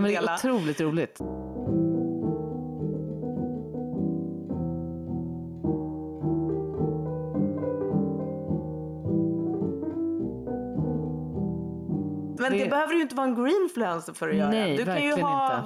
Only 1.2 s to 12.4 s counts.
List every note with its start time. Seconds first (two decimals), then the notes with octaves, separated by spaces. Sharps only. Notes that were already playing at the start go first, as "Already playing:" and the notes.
Already playing: C2 C3 F#3 D#4
1.55 B3
1.66 A2 E3 G3 C4
1.94 B3
2.22 D#2 D#3 F#3 A3
2.51 B3
2.79 D#2 D#3 G3 A4
2.93 C4
3.08 A3
3.22 B3
3.36 D#2 D#3 F#3 B3
3.55 A3
3.74 B3
3.93 F#2 E3 G3
4.49 E2 C3 F#3 C4
5.07 E2 B2 F#3
5.64 D#2 D#3 F#3 D#4
6.21 D#2 D#3 F#3 E4
6.49 G4
6.74 G4
6.77 D#2 D#3 F#3 A4
7.06 B4
7.34 G2 D#3 G3 C5
7.57 C5
7.62 B4
7.81 G4
7.90 F#2 D#3 G3 A4
8.19 C5
8.48 D#2 D#3 F#3
9.05 A2 E3 G3 B4
9.38 E4
9.46 F#4
9.54 G4
9.61 F#2 F#3 A4
9.82 D#4
9.91 E4
10.19 C2 B2 G3
10.47 B3
10.75 D#2 D#3 F#3 C4
10.84 B3
10.93 A3
11.02 B3
11.32 E2 B2 G3
11.89 G2 D#3 F#3